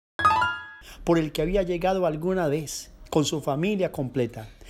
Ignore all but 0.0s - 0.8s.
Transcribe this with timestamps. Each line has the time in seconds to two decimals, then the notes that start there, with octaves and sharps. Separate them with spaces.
0.19 G#6
0.25 D#6
0.30 A5
0.36 B5
0.41 F6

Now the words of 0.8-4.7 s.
por el que había llegado alguna vez con su familia completa,